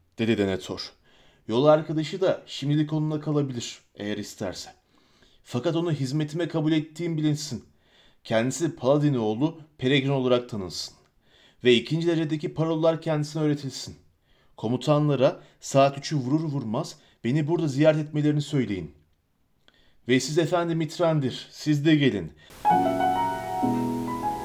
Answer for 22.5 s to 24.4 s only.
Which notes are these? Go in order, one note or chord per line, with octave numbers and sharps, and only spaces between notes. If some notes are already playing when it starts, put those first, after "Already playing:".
G#5
A#2 F#3 A#3 C#4 F#5
E5
F#5
A#5
B2 G#3 B3 E4
B5
G#5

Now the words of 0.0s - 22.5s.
dedi Denethor. Yol arkadaşı da şimdilik onunla kalabilir eğer isterse. Fakat onu hizmetime kabul ettiğim bilinsin. Kendisi Paladin oğlu Peregrin olarak tanınsın. Ve ikinci derecedeki parollar kendisine öğretilsin. Komutanlara saat üçü vurur vurmaz beni burada ziyaret etmelerini söyleyin. Ve siz efendim Mitrandir, siz de gelin.